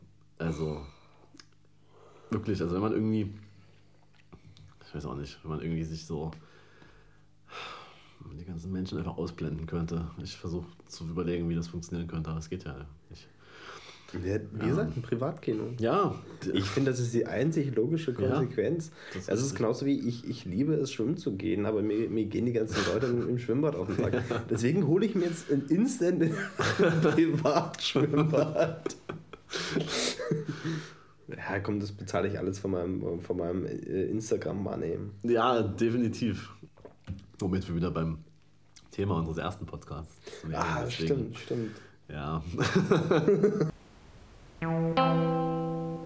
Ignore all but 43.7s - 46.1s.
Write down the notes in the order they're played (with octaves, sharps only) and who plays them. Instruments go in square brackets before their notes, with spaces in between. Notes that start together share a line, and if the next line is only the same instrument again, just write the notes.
[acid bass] E3
[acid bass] E3 [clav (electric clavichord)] C4